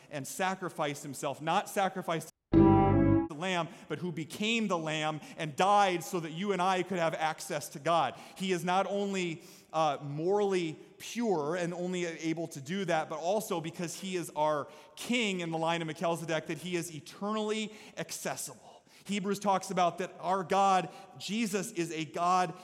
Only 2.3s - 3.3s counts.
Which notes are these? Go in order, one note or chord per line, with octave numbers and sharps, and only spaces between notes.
G1 G#2 G3 E4
C#4